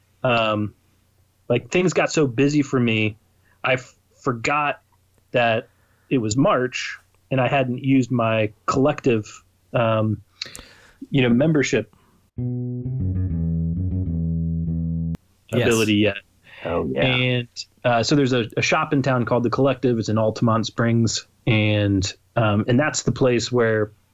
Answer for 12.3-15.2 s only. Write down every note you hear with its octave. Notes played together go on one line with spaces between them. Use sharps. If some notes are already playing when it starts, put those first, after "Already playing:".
B2
C3
F#2
F#2
E2
F#2
F#2
E2
E2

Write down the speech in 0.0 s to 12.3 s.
um, like things got so busy for me, I f- forgot that it was March and I hadn't used my collective, um, you know, membership